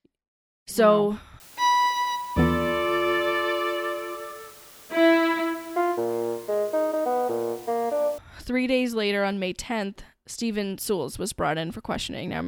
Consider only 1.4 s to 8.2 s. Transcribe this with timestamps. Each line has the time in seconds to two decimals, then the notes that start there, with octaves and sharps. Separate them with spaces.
1.59 B5
2.36 D#2 E3 B3 F4 A4 D5
4.93 E4
5.76 F4
5.97 A#2
6.48 G#3
6.73 D#4
6.93 D#4
7.06 B3
7.29 A#2
7.67 A#3
7.91 D4